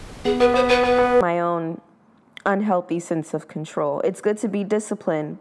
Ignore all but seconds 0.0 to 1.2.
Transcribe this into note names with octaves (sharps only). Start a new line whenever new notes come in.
B3 G#4
B3 B4
B3 C5
B3 B4
B3 B4
B3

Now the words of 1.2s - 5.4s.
my own unhealthy sense of control. It's good to be disciplined,